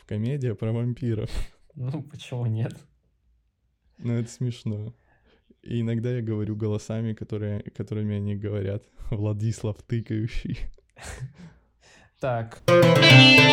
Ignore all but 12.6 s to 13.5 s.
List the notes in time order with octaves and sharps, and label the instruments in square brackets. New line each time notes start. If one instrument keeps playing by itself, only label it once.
[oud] F3
E3
D3
[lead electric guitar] E4
[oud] C3 [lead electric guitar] D4
[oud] D3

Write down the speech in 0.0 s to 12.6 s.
Комедия про вампиров. Ну, почему нет? Ну, это смешно. И иногда я говорю голосами, которые, которыми они говорят. Владислав тыкающий. Так.